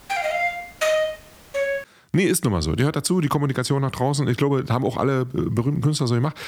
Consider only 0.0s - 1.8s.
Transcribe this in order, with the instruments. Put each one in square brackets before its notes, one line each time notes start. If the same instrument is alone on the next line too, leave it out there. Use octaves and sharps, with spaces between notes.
[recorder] G5
F5
D#5
F5
D#5
C#5